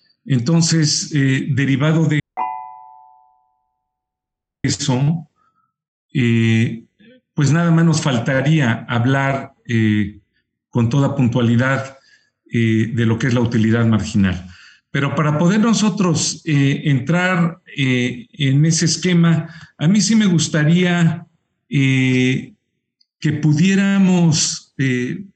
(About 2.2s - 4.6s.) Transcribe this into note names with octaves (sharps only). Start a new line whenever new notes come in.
F#5 A5 B5